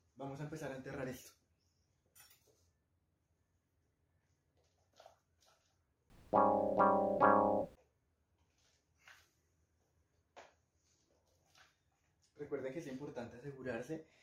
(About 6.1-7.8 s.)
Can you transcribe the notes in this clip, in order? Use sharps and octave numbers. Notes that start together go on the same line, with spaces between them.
G#2 G3 C#4
G#2 G3 C#4
G#2 G3 C#4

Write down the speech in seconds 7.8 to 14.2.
Recuerden que es importante asegurarse